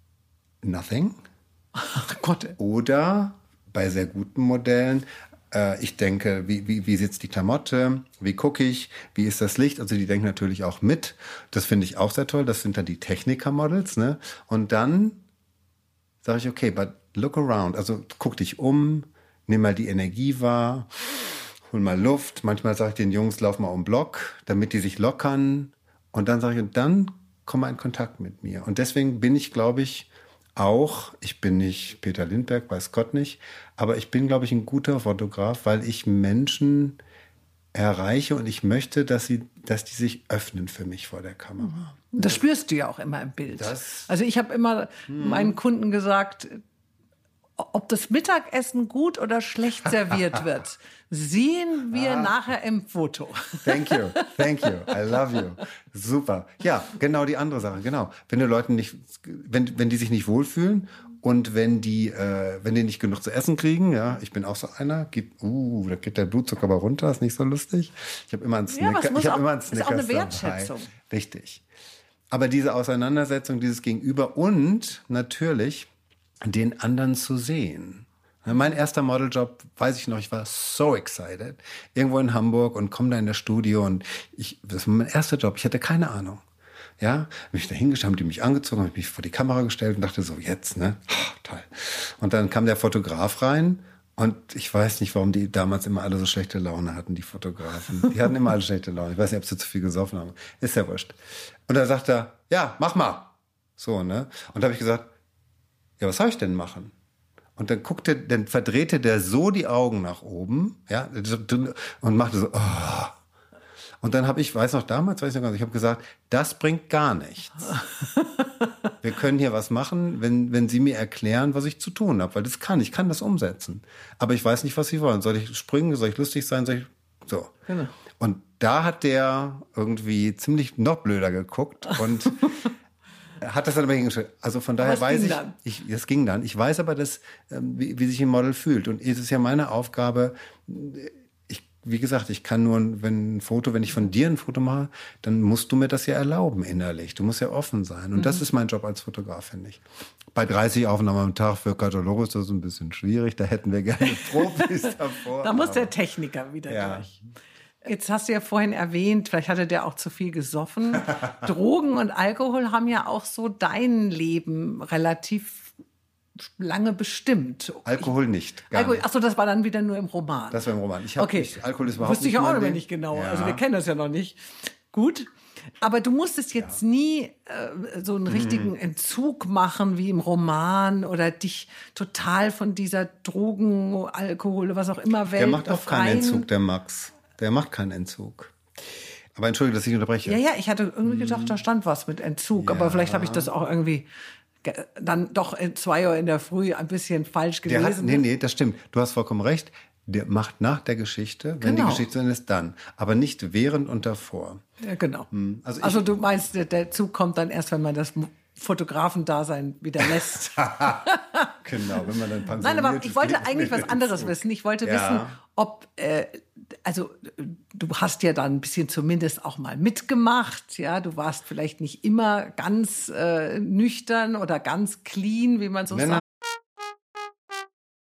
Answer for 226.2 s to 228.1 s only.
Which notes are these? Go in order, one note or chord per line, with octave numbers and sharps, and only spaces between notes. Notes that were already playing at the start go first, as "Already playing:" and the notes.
A#4
G#4
G#4
G4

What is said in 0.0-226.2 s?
nothing. Ach Gott. Oder bei sehr guten Modellen, äh, ich denke, wie, wie, wie sitzt die Klamotte? Wie gucke ich? Wie ist das Licht? Also die denken natürlich auch mit. Das finde ich auch sehr toll. Das sind dann die Techniker-Models, ne? Und dann sage ich, okay, but look around. Also guck dich um, nimm mal die Energie wahr, hol mal Luft. Manchmal sage ich den Jungs, lauf mal um Block, damit die sich lockern. Und dann sage ich, und dann komm mal in Kontakt mit mir. Und deswegen bin ich, glaube ich, auch, ich bin nicht Peter Lindberg, weiß Gott nicht, aber ich bin, glaube ich, ein guter Fotograf, weil ich Menschen erreiche und ich möchte, dass sie, dass die sich öffnen für mich vor der Kamera. Das spürst du ja auch immer im Bild. Das, also ich habe immer hm. meinen Kunden gesagt, ob das Mittagessen gut oder schlecht serviert wird, sehen wir ah. nachher im Foto. Thank you, thank you, I love you. Super. Ja, genau die andere Sache, genau. Wenn du Leuten nicht, wenn, wenn die sich nicht wohlfühlen und wenn die, äh, wenn die nicht genug zu essen kriegen, ja, ich bin auch so einer, gibt, uh, da geht der Blutzucker aber runter, ist nicht so lustig. Ich habe immer einen Snicker, ja, ich habe immer einen Snickers ist auch eine Wertschätzung. Dabei. Richtig. Aber diese Auseinandersetzung, dieses Gegenüber und natürlich den anderen zu sehen. Mein erster Modeljob, weiß ich noch, ich war so excited. Irgendwo in Hamburg und komme da in das Studio und ich, das war mein erster Job, ich hatte keine Ahnung. Ja, bin ich da haben die mich angezogen, habe mich vor die Kamera gestellt und dachte so, jetzt, ne? Oh, toll. Und dann kam der Fotograf rein und ich weiß nicht, warum die damals immer alle so schlechte Laune hatten, die Fotografen. Die hatten immer alle schlechte Laune. Ich weiß nicht, ob sie zu viel gesoffen haben. Ist ja wurscht. Und da sagt er, ja, mach mal. So, ne? Und da habe ich gesagt, ja, was soll ich denn machen? Und dann guckte, dann verdrehte der so die Augen nach oben, ja, und machte so, oh, und dann habe ich, weiß noch damals, weiß ich noch ganz, ich habe gesagt, das bringt gar nichts. Wir können hier was machen, wenn, wenn Sie mir erklären, was ich zu tun habe, weil das kann, ich kann das umsetzen. Aber ich weiß nicht, was Sie wollen. Soll ich springen? Soll ich lustig sein? Soll ich, so. Genau. Und da hat der irgendwie ziemlich noch blöder geguckt und Hat das dann aber hingestellt. Also von daher weiß ich, dann? ich, es ging dann. Ich weiß aber, dass, ähm, wie, wie sich ein Model fühlt. Und es ist ja meine Aufgabe, wie gesagt, ich kann nur, wenn ein Foto, wenn ich von dir ein Foto mache, dann musst du mir das ja erlauben innerlich. Du musst ja offen sein. Und mhm. das ist mein Job als Fotograf, finde ich. Bei 30 Aufnahmen am Tag für Katalog ist das ein bisschen schwierig. Da hätten wir gerne Profis davor. da muss der Techniker wieder ja. durch. Jetzt hast du ja vorhin erwähnt, vielleicht hatte der auch zu viel gesoffen. Drogen und Alkohol haben ja auch so dein Leben relativ lange bestimmt. Alkohol nicht. Alkohol, achso, das war dann wieder nur im Roman. Das war im Roman. Ich hab okay. Nicht, Alkohol ist überhaupt Wusste ich auch noch nicht genau. Ja. Also wir kennen das ja noch nicht. Gut. Aber du musstest jetzt ja. nie äh, so einen richtigen mhm. Entzug machen wie im Roman oder dich total von dieser Drogen, Alkohol, was auch immer Welt Der macht auch keinen Entzug, der Max. Der macht keinen Entzug. Aber entschuldige, dass ich unterbreche. Ja, ja, ich hatte irgendwie gedacht, da stand was mit Entzug, ja. aber vielleicht habe ich das auch irgendwie dann doch in zwei Uhr in der Früh ein bisschen falsch gelesen. Der hat, nee, nee, das stimmt. Du hast vollkommen recht. Der macht nach der Geschichte, wenn genau. die Geschichte zu Ende ist, dann. Aber nicht während und davor. Ja, genau. Hm. Also, also du meinst, der, der Zug kommt dann erst, wenn man das Fotografendasein wieder lässt. genau, wenn man dann pensioniert Nein, aber ich wollte eigentlich was anderes wissen. Ich wollte ja. wissen, ob, äh, also du hast ja dann ein bisschen zumindest auch mal mitgemacht, ja, du warst vielleicht nicht immer ganz äh, nüchtern oder ganz clean, wie man so nein, sagt.